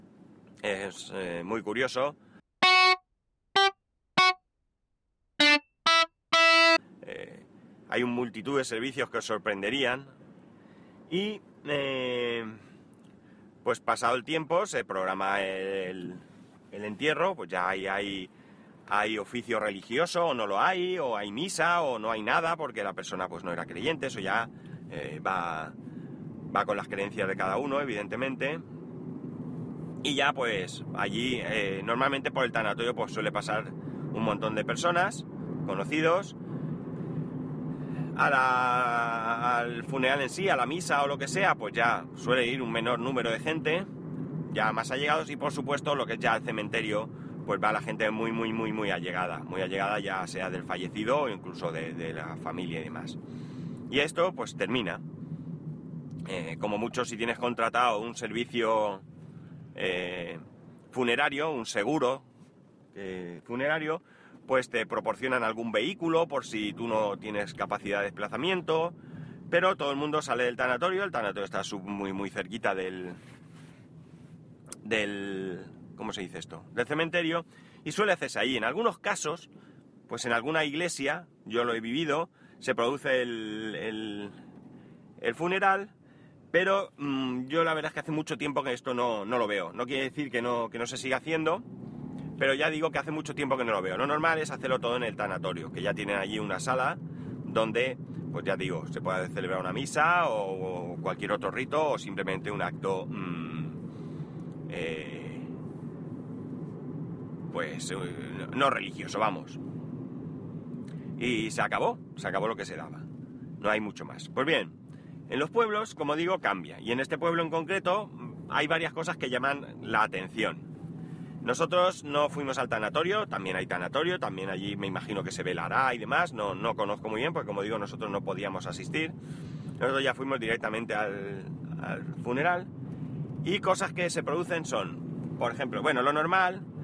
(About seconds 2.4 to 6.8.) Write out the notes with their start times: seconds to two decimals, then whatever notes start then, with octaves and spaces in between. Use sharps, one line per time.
2.63 F#4
3.56 G4
4.18 F#4
5.40 D4
5.87 E4
6.33 E4